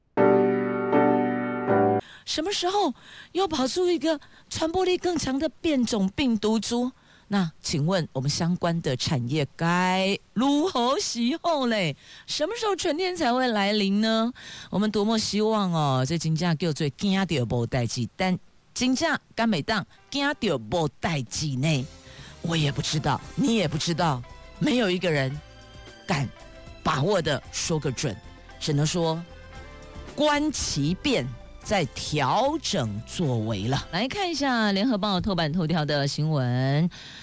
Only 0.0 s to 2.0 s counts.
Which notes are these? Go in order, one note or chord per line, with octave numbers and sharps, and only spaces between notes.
B2 G3 D4 A4
B2 G3 D4 A4
A2 G3 D4 F#4 B4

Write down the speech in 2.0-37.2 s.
什么时候又跑出一个传播力更强的变种病毒株？那请问我们相关的产业该如何是好嘞？什么时候春天才会来临呢？我们多么希望哦！这金价叫做惊到无代志，但金价敢没当惊到无代志呢？我也不知道，你也不知道，没有一个人敢把握的说个准，只能说观其变。在调整作为了，来看一下《联合报》头版头条的新闻。